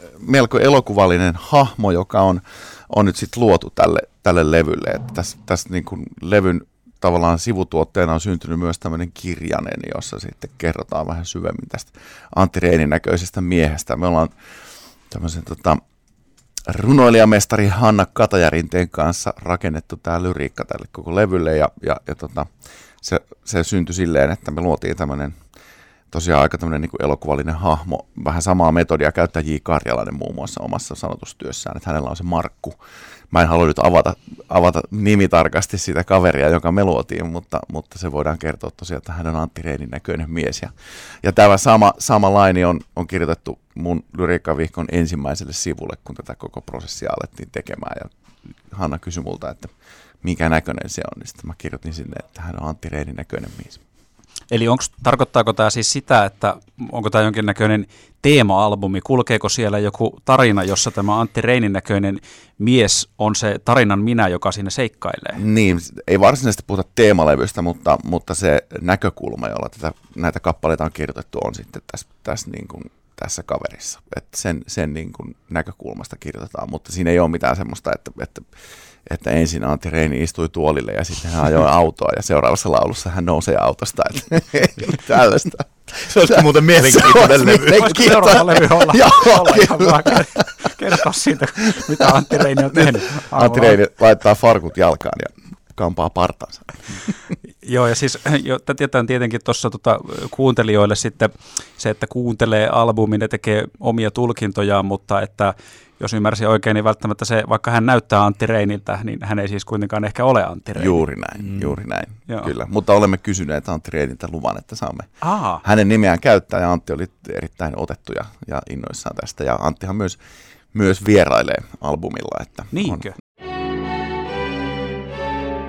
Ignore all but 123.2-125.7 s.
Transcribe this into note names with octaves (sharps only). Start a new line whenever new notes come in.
D2 C#3 E3 A3 F#4
F#4 A4
C#2 C#3 G3 G4 B4
C#2 C#3 G3 A4 C#5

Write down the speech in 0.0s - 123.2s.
melko elokuvallinen hahmo, joka on, on nyt sitten luotu tälle, tälle levylle. Että tässä, tässä niin kuin levyn tavallaan sivutuotteena on syntynyt myös tämmöinen kirjanen, jossa sitten kerrotaan vähän syvemmin tästä Antti Reinin näköisestä miehestä. Me ollaan tämmöisen tota, runoilijamestari Hanna Katajärinteen kanssa rakennettu tämä lyriikka tälle koko levylle ja, ja, ja tota, se, se syntyi silleen, että me luotiin tämmöinen tosiaan aika tämmöinen niin elokuvallinen hahmo. Vähän samaa metodia käyttää J. Karjalainen muun muassa omassa sanotustyössään, että hänellä on se Markku. Mä en halua nyt avata, avata nimitarkasti sitä kaveria, joka me luotiin, mutta, mutta se voidaan kertoa tosiaan, että hän on Antti Reinin näköinen mies. Ja, ja tämä sama, sama laini on, on kirjoitettu mun lyriikkavihkon ensimmäiselle sivulle, kun tätä koko prosessia alettiin tekemään. Ja Hanna kysyi multa, että mikä näköinen se on, niin sitten mä kirjoitin sinne, että hän on Antti Reinin näköinen mies. Eli onks, tarkoittaako tämä siis sitä, että onko tämä jonkinnäköinen teema-albumi, kulkeeko siellä joku tarina, jossa tämä Antti Reinin näköinen mies on se tarinan minä, joka siinä seikkailee? Niin, ei varsinaisesti puhuta teemalevystä, mutta, mutta se näkökulma, jolla tätä, näitä kappaleita on kirjoitettu, on sitten tässä, tässä, niin kuin, tässä kaverissa. Et sen sen niin kuin näkökulmasta kirjoitetaan, mutta siinä ei ole mitään semmoista, että, että että ensin Antti Reini istui tuolille ja sitten hän ajoi autoa ja seuraavassa laulussa hän nousee autosta. Että, tällaista. Se olisi muuten mielenkiintoinen levy. Voisiko seuraava levy olla? Joo, Kertoa siitä, mitä Antti Reini on tehnyt. Antti Reini laittaa farkut jalkaan ja kampaa partansa. Joo, ja siis jo, tietään tietenkin tuossa tota, kuuntelijoille sitten se, että kuuntelee albumin ja tekee omia tulkintojaan, mutta että jos ymmärsin oikein, niin välttämättä se, vaikka hän näyttää Antti Reiniltä, niin hän ei siis kuitenkaan ehkä ole Antti Reini. Juuri näin, mm. juuri näin, Joo. kyllä. Mutta olemme kysyneet Antti Reiniltä luvan, että saamme Aha. hänen nimeään käyttää, ja Antti oli erittäin otettu ja, ja innoissaan tästä, ja Anttihan myös, myös vierailee albumilla, että Niinkö?